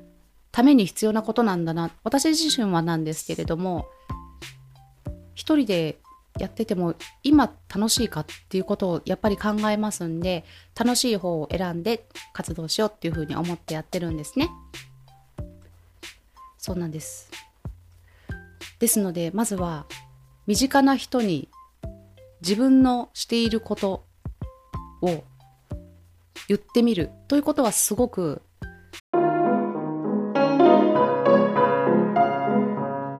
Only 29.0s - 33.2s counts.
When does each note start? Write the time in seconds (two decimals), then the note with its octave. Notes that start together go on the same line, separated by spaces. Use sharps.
29.13 D#3 F4
29.44 G#3 B3
29.75 D#3
30.04 G#3 B3
30.35 D#3 C#4
30.60 F4
30.65 G#3 B3 D#4
30.95 C#3 B4
31.25 F3 G#3 B3 C#5
31.56 C#3 B4
31.86 F3 G#3 B3
32.16 C#3 F5
32.47 G#3 B3
32.77 C#3